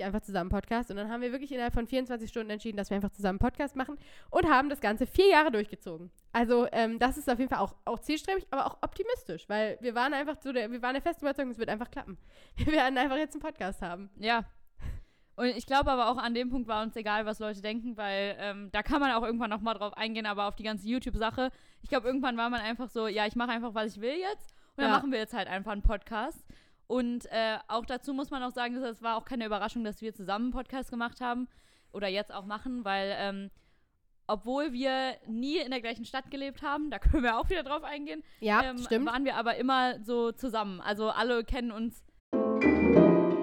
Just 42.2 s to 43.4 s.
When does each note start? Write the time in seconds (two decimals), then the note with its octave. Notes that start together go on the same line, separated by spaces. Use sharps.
42.33 A3 C4
42.61 D#2 D4 G4 B6 D7
42.82 F#3 A#3 B3 C#4 F#4
42.95 F3 D4 E4 G4 D#5